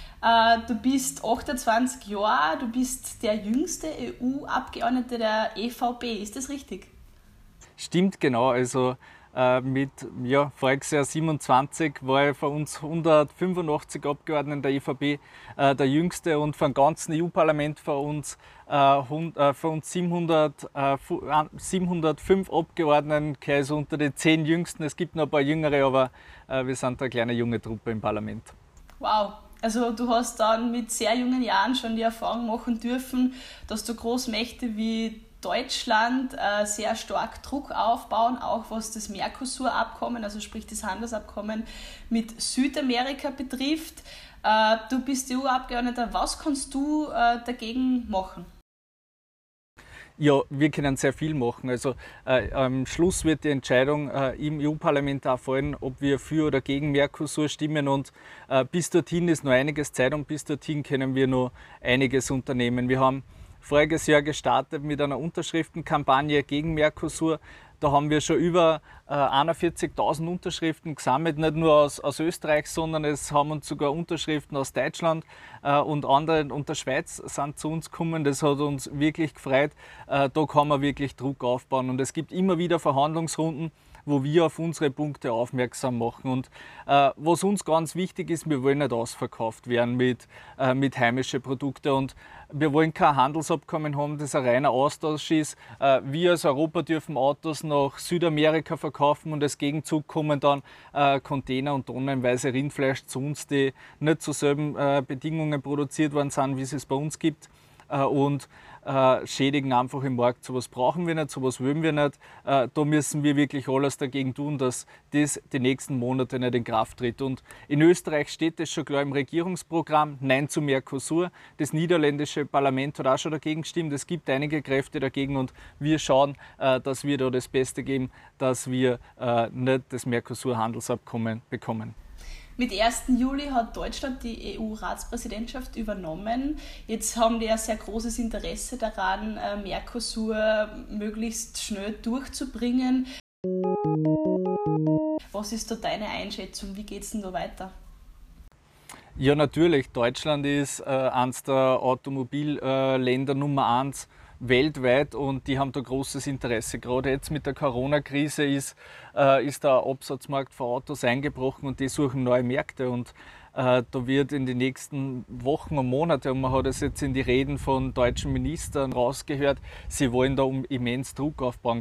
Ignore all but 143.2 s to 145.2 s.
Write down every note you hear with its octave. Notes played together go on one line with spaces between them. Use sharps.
F#3
G#4
D#3
D#4
F#3
G#4
D#3
D#4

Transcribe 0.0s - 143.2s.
Äh, du bist 28 Jahre, du bist der jüngste EU-Abgeordnete der EVP, ist das richtig? Stimmt genau, also äh, mit ja, voriges Jahr 27 war ich von uns 185 Abgeordneten der EVP äh, der jüngste und vom ganzen EU-Parlament von uns, äh, von uns 700, 705 Abgeordneten, also unter den zehn jüngsten. Es gibt noch ein paar jüngere, aber wir sind eine kleine junge Truppe im Parlament. Wow, also du hast dann mit sehr jungen Jahren schon die Erfahrung machen dürfen, dass du Großmächte wie Deutschland äh, sehr stark Druck aufbauen, auch was das Mercosur-Abkommen, also sprich das Handelsabkommen mit Südamerika betrifft. Äh, du bist EU-Abgeordneter, was kannst du äh, dagegen machen? Ja, wir können sehr viel machen. Also äh, am Schluss wird die Entscheidung äh, im EU-Parlament auch fallen, ob wir für oder gegen Mercosur stimmen. Und äh, bis dorthin ist noch einiges Zeit und bis dorthin können wir noch einiges unternehmen. Wir haben voriges Jahr gestartet mit einer Unterschriftenkampagne gegen Mercosur. Da haben wir schon über äh, 41.000 Unterschriften gesammelt, nicht nur aus, aus, Österreich, sondern es haben uns sogar Unterschriften aus Deutschland äh, und andere und der Schweiz sind zu uns gekommen. Das hat uns wirklich gefreut. Äh, da kann man wirklich Druck aufbauen und es gibt immer wieder Verhandlungsrunden wo wir auf unsere Punkte aufmerksam machen. Und äh, was uns ganz wichtig ist, wir wollen nicht ausverkauft werden mit, äh, mit heimischen Produkten und wir wollen kein Handelsabkommen haben, das ein reiner Austausch ist. Äh, wir als Europa dürfen Autos nach Südamerika verkaufen und als Gegenzug kommen dann äh, Container und tonnenweise Rindfleisch zu uns, die nicht zu selben äh, Bedingungen produziert worden sind, wie es es bei uns gibt. Äh, und äh, schädigen einfach im Markt. Sowas brauchen wir nicht, sowas wollen wir nicht. Äh, da müssen wir wirklich alles dagegen tun, dass das die nächsten Monate nicht in Kraft tritt. Und in Österreich steht es schon klar im Regierungsprogramm Nein zu Mercosur. Das niederländische Parlament hat auch schon dagegen gestimmt. Es gibt einige Kräfte dagegen und wir schauen, dass wir da das Beste geben, dass wir nicht das Mercosur-Handelsabkommen bekommen. Mit 1. Juli hat Deutschland die EU-Ratspräsidentschaft übernommen. Jetzt haben die ein sehr großes Interesse daran, äh, Mercosur möglichst schnell durchzubringen.